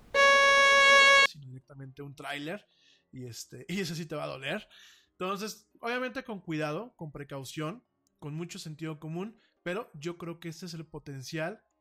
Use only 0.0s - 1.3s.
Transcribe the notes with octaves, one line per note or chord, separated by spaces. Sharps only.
C#5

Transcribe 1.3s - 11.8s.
sino directamente un trailer. Y, este, y eso sí te va a doler. Entonces, obviamente con cuidado, con precaución, con mucho sentido común, pero yo creo que este es el potencial